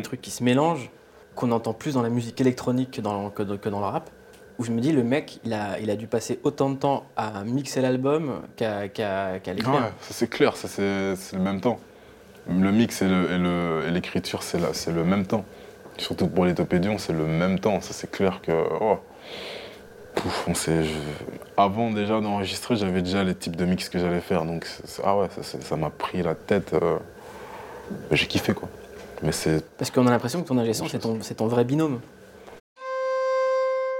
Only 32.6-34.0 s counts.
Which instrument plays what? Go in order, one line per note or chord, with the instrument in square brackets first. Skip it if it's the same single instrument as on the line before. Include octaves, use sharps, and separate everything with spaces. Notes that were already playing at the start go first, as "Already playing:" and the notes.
[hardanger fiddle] C5